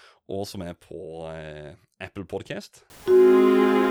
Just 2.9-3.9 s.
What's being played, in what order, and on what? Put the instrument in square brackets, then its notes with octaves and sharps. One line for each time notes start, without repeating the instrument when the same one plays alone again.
[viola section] G#3 C4 F4 G#4 [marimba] F#4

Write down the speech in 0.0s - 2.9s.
og som er på eh, Apple Podcast.